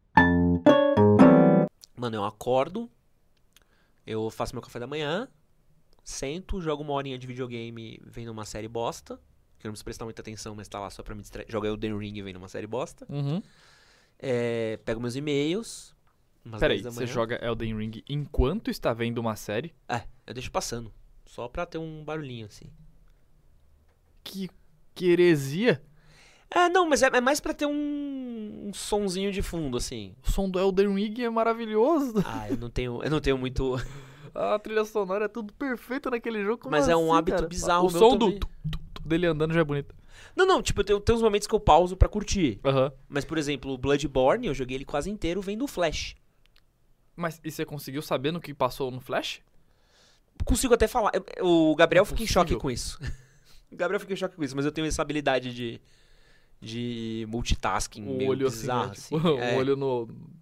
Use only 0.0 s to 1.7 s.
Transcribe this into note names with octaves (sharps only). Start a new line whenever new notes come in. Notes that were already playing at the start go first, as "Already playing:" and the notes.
F2 A5
D4 C#5
G#2
E3 F#3 G3 A3 B3 C4